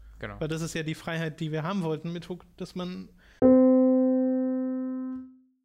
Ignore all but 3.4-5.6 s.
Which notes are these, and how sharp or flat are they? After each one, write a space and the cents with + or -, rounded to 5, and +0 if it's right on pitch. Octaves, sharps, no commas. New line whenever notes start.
C4 -25